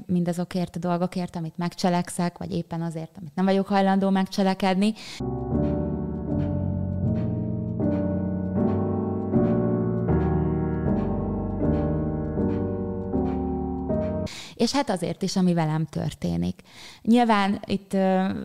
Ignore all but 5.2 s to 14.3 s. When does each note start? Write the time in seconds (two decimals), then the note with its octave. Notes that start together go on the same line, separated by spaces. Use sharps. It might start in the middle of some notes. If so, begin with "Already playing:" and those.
Already playing: C2 A#2 G3 C4 F#4
5.51 D#2 D3 F#3 A3 D4
6.28 F#1 F#2 D3 A3 D4
7.03 A#1 A2 A3 D#4
7.79 F#2 D#3 A3 D4
8.55 G2 D#3 A3 C4 F#4
9.32 A#1 A#2 A3 D4 F#4
10.08 D#2 D#3 F#3 A#3
10.85 G1 G2 D#3 A3
11.60 D#2 D#3 A3 D4
12.37 G2 F#3 A#3 D4
13.13 D2 D3 F#3 C4
13.89 F#2 D#3 A3 D#4